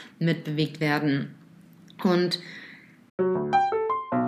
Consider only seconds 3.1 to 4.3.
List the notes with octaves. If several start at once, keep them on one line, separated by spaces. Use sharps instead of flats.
F#3
D2
G5
A4
C6
B1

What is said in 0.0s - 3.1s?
mitbewegt werden. Und